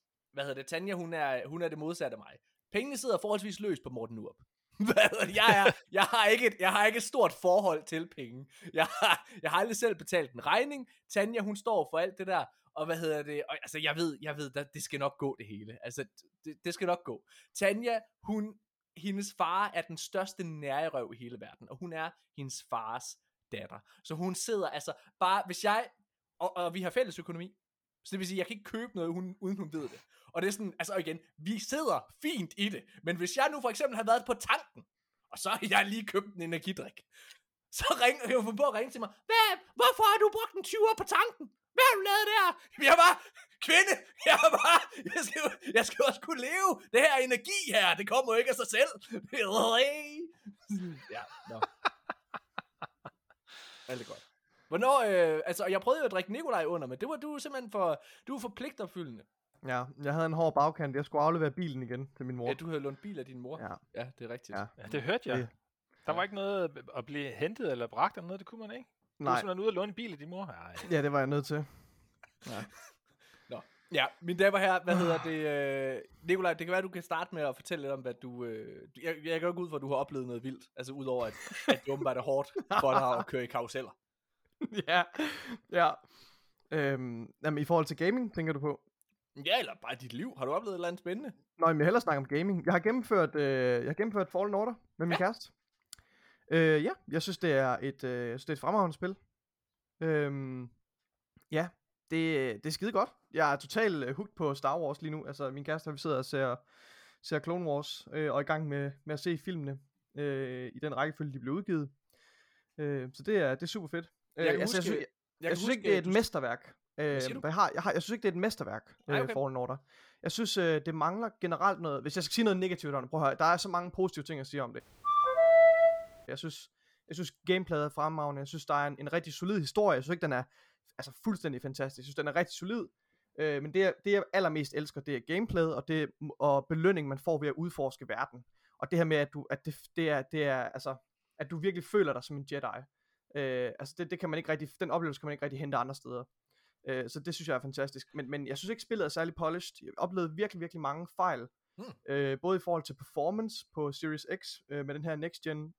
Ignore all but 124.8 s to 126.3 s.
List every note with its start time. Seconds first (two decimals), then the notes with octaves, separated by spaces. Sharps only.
125.04 D6
125.15 D6
125.25 C5
125.35 E5